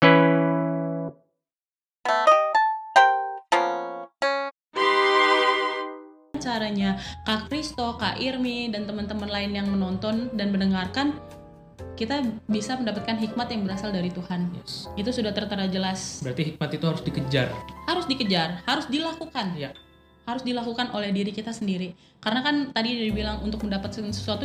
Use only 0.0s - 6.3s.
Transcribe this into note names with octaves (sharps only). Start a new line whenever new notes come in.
E3 C#4 E4 B4
A3 B3
G4 D#5
A5
G4 A#4 C5 G5
F3 A#3 B3 C#4
C#4
D#4 G4 B4 C6